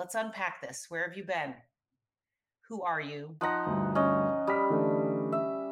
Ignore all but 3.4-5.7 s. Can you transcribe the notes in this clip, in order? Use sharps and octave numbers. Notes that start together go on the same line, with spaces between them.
F3 D#4 F#5 F#6 A#6
D2 G2
C#4 D#5
G3 D#6 F6 B6
D3 E3 A3
E5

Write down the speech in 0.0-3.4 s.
Let's unpack this. Where have you been? Who are you?